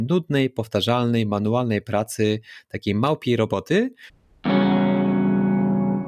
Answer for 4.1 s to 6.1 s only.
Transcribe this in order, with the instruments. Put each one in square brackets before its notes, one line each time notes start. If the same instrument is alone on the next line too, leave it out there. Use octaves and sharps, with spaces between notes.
[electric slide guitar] E2 G2 C#3 F#3 C#4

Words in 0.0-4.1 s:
nudnej, powtarzalnej, manualnej pracy, takiej małpiej roboty